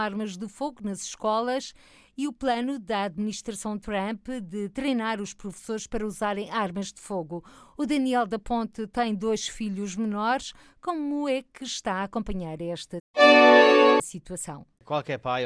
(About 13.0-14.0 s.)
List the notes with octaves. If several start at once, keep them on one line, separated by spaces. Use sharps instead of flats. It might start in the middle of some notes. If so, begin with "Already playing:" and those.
B3 D4 F#4 A4 D5
C#5